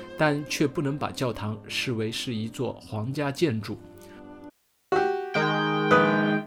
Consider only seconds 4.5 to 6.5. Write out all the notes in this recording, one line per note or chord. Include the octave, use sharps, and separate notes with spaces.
F#4 G4
D#3 G#3 G5
A#1 B4 D#6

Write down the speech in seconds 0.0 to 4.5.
但却不能把教堂视为是一座皇家建筑。